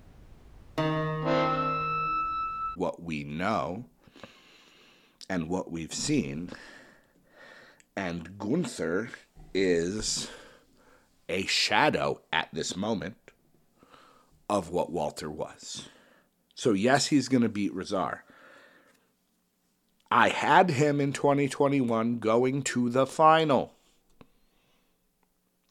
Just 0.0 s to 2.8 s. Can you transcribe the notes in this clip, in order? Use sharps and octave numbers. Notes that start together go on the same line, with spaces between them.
D#3
C4 D4 E4
E6